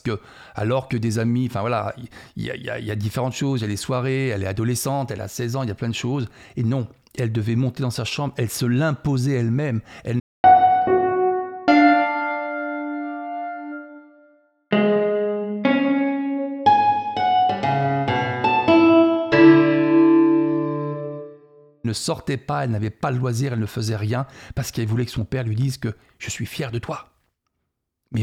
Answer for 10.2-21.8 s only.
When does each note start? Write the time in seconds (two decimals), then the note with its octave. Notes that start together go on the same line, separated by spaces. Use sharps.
10.44 F#5
10.87 F#4
11.68 D4 F5
14.72 G#3
15.65 C#4
16.66 G#5
17.17 F#5
17.49 G3
17.63 C#3
18.08 B2
18.44 A5
18.68 E4
19.32 D3 E4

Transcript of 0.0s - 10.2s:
que, alors que des amis, enfin voilà, il y, y a, différentes choses, il y a les soirées, elle est adolescente, elle a 16 ans, il y a plein de choses. Et non, elle devait monter dans sa chambre, elle se l'imposait elle-même, elle